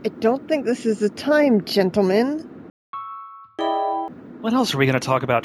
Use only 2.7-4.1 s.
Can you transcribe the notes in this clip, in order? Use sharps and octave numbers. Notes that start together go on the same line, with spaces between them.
C#6 E6
E4 G#4 D5 D#5 G5 B5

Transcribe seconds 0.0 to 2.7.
I don't think this is the time, gentlemen.